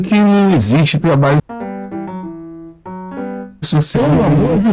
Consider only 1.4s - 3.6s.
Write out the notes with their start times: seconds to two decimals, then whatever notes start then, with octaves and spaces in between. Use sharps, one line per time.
1.49 A#3
1.60 G3 B3
1.91 E3 G3
2.07 F#3
2.23 E3
2.86 F#3
3.11 C#4
3.17 G3 B3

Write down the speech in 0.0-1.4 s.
que não existe trabalho